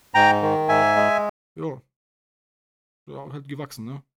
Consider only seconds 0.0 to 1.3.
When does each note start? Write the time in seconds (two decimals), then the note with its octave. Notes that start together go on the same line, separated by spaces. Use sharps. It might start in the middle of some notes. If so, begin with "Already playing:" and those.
0.14 G#2 G5 A#5
0.42 D#3
0.69 G#2 E5 G#5
0.96 G#3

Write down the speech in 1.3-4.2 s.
ja, ja halt gewachsen, ne?